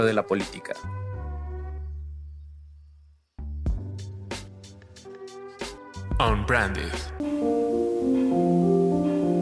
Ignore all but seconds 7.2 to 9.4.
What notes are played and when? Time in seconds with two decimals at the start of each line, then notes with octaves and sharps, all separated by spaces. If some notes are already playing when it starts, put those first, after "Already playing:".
Already playing: D4
7.42 A#3
7.72 F4
8.02 C4
8.31 F3
8.62 G4
8.92 D4
9.23 F3